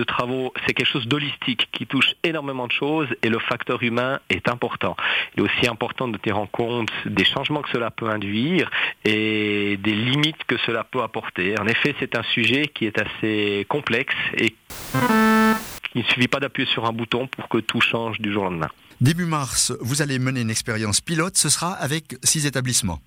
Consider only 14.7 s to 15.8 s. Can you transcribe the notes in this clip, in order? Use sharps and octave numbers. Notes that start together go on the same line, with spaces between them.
C3
B3
A3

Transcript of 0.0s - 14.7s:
travaux, c'est quelque chose d'holistique qui touche énormément de choses et le facteur humain est important. Il est aussi important de tenir en compte des changements que cela peut induire et des limites que cela peut apporter. En effet, c'est un sujet qui est assez complexe et